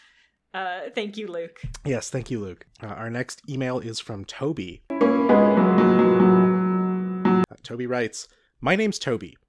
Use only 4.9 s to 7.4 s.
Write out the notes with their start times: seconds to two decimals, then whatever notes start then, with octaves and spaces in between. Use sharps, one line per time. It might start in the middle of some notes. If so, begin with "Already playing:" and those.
Already playing: C#4 E4
5.01 A#3 C#4
5.29 G#3 B3
5.57 F#3 A#3
5.78 F#3
5.99 F#3
6.20 F#3
7.25 F#3